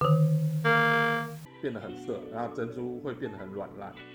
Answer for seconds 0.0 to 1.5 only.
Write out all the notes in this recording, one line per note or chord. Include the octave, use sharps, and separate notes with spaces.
D3 D#3
A#3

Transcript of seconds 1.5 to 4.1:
变得很涩，然后珍珠会变得很软烂。